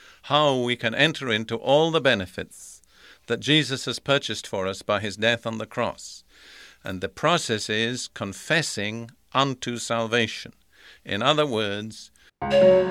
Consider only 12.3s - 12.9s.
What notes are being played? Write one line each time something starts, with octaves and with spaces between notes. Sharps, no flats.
C#2
C#5
F#3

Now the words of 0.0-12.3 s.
how we can enter into all the benefits that Jesus has purchased for us by his death on the cross. And the process is confessing unto salvation. In other words,